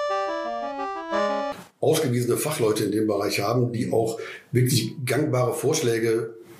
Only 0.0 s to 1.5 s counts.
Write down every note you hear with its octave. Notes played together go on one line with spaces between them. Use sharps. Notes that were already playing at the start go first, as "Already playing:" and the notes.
Already playing: D5
G4
E4
A#3
C#4
G4
E4
G#3 D5
C#4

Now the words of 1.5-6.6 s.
ausgewiesene Fachleute in dem Bereich haben, die auch wirklich gangbare Vorschläge